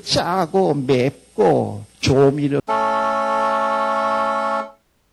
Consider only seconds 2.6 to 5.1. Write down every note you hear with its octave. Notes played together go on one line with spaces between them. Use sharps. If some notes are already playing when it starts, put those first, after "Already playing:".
A3 C#4 A4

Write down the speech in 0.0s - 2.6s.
짜고 맵고 조미료